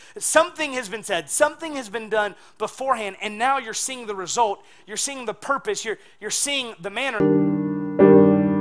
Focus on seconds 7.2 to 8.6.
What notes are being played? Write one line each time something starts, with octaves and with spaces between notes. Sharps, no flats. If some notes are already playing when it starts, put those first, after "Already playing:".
Already playing: D#3 G3 D4
D#3 G3 D4